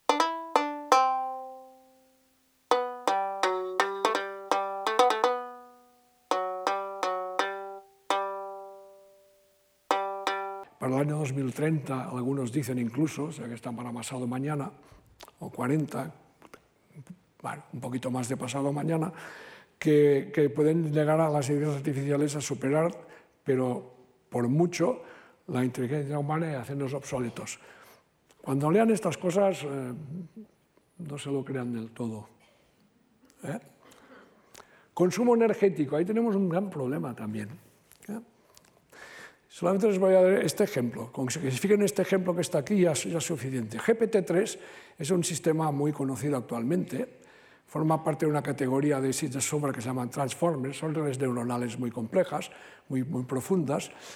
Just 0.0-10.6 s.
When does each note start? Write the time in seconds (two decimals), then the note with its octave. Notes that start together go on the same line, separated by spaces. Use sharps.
0.09 D4
0.20 E4
0.56 D4
0.92 C4
2.71 B3
3.07 G3
3.43 F#3
3.80 G3
4.05 A3
4.15 G3
4.51 G3
4.87 A3
4.99 B3
5.10 A3
5.24 B3
6.31 F#3
6.67 G3
7.03 F#3
7.39 G3
8.10 G3
9.91 G3
10.27 G3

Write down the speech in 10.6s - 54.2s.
para el año 2030, algunos dicen incluso, o sea que están para pasado mañana, o 40, bueno, un poquito más de pasado mañana, que, pueden llegar a las inteligencias artificiales a superar, pero por mucho, la inteligencia humana y hacernos obsoletos. Cuando lean estas cosas, eh, no se lo crean del todo. ¿Eh? Consumo energético, ahí tenemos un gran problema también. ¿eh? Solamente les voy a dar este ejemplo. Con que se fijen en este ejemplo que está aquí ya, es suficiente. GPT-3 es un sistema muy conocido actualmente. Forma parte de una categoría de sitios de que se llaman transformers, son redes neuronales muy complejas, muy, muy profundas,